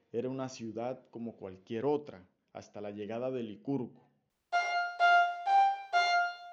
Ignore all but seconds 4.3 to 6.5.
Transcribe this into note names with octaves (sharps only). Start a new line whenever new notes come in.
F5
F5
G5
F5